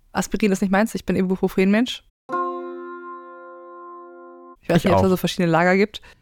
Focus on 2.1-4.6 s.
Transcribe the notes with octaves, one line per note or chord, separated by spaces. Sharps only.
C4 F4